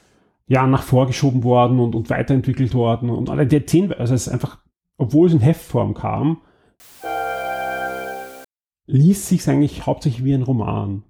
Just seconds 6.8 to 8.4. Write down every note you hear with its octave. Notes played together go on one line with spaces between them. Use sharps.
C2 F5 G5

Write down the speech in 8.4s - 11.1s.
liest sich eigentlich hauptsächlich wie ein Roman.